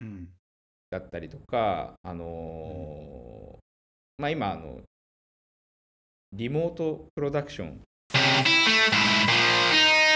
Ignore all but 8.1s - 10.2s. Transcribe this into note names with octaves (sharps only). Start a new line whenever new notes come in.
C#2 C3
E4
A3
G#2 E4
A#2 F3
D#4